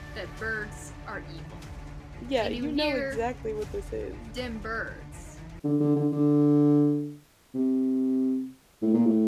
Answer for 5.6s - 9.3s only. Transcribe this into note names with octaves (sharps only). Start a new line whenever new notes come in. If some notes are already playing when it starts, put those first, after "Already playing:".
D3
D3
D3
D3
C3
A2
A#2
A2